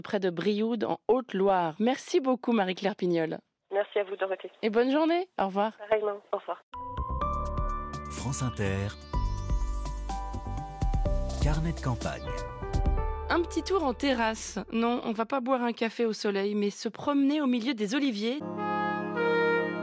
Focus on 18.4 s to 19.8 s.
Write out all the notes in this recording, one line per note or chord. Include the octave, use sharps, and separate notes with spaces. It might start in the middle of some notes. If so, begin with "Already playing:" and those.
Already playing: G#2 F3
G#4
A#4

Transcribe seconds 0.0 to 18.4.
près de Brioude, en Haute-Loire. Merci beaucoup, Marie-Claire Pignol. Merci à vous, Dorothée. Et bonne journée. Au revoir. Pareillement. Au revoir. France Inter. Carnet de campagne. Un petit tour en terrasse. Non, on va pas boire un café au soleil, mais se promener au milieu des oliviers